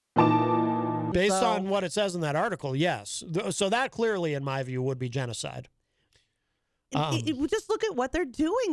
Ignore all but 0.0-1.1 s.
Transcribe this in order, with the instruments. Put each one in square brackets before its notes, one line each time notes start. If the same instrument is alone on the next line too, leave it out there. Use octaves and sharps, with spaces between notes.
[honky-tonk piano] A#2 E3 D#4 A5 D6 E7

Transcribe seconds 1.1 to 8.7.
Based so- on what it says in that article, yes. Th- So that clearly, in my view, would be genocide. Um, It- it- just look at what they're doing.